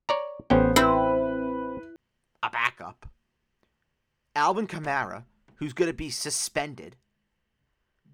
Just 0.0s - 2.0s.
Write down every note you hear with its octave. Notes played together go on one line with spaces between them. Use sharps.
C#5 D5 A#5
A1 B3 C#4 C5 G5
C4 E4 B4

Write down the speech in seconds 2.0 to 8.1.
a backup, Alvin Kamara, who's going to be suspended.